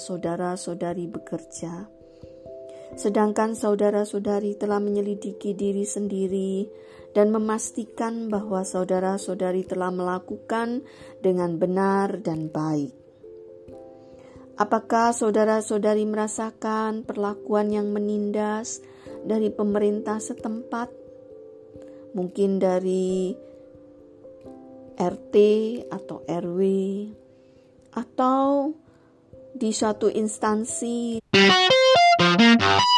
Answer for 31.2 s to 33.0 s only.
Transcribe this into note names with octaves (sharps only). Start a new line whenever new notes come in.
G3
F#4
C5
F5
F3
A#3
G2
B5